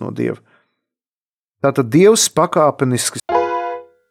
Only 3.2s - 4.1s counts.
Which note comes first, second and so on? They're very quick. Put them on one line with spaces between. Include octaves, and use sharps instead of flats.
F4 G#4 B4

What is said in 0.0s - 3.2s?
no Dieva. Tātad Dievs pakāpeniski